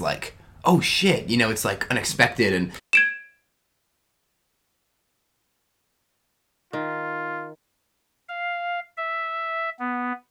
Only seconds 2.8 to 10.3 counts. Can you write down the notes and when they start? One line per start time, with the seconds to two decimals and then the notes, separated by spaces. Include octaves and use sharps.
2.93 G#6 D7 E7
6.73 D#3 F4
8.29 F5
8.97 E5
9.79 B3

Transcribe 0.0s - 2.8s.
like, oh shit, you know, it's like unexpected and